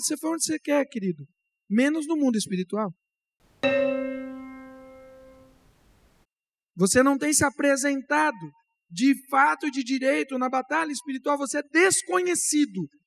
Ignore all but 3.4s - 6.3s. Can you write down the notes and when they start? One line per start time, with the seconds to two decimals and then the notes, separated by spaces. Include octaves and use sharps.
3.63 C4 C#5 E7